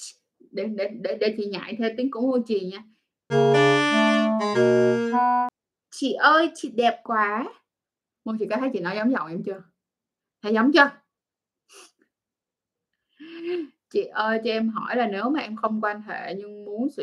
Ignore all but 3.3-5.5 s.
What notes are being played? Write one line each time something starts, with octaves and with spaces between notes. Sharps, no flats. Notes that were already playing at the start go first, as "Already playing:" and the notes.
C#3 A#3
D4
A3
G#3
B2 A#3
B3